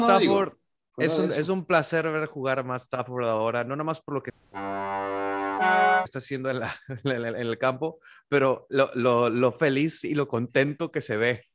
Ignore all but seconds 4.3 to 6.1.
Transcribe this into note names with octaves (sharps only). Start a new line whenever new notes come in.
G2
F#3 G#3 F#5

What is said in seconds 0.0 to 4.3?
Stafford es un, es un, placer ver jugar a Matt Stafford ahora, no nomás por lo que